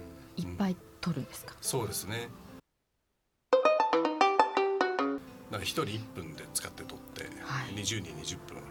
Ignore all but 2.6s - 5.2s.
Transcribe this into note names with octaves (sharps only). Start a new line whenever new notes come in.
C5
D#5
A5
E3
D#4
G4
A5
G4
F#4
C#3